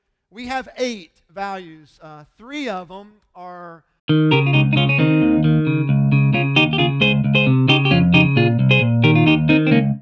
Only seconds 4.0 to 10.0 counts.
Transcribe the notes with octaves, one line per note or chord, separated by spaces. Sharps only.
D#3
C#3 G4 A#4
F4
C#2 D#4 G4
D#4
C#3 C#4 F4
C#4
D#3 C4 D#4
D#2
D#3
C#3
C#2
C#3
C#3 C#4 F4
D#2 D#4 G4
G4
C#3 F4 G#4
C#2 G#4 C5
C#2
G#4 C5
C3
C#3 D#4 G4
G4
F2 C#4 F4
C#3 D#4 G4
A#2 F4 G#4
C2
G#4 C5
A#2
D#3 G4 A#4
F4
D#2 D#4 G4
D#3 C4 D#4
C4
C#2 A#3 C#4